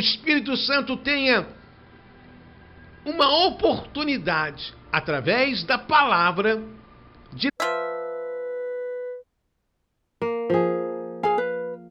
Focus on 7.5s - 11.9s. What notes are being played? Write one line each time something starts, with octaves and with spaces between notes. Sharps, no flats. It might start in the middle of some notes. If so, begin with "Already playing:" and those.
F3 B4 E5
A#3
F3 G#4
G#4 F5 G#5
B4